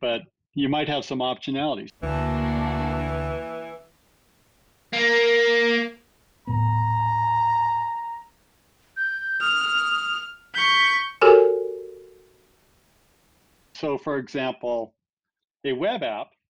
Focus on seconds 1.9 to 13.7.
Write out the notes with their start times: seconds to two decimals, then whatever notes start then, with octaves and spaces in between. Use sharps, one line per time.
2.03 D2 E3 A#3 D4 F#4
4.93 A#3
6.47 D#1 A2 B3 A#5
8.97 G6
9.41 D#6 F6
10.54 C#6 G6 B6
11.21 F#4 G4 A4 A#4 C#5 G#5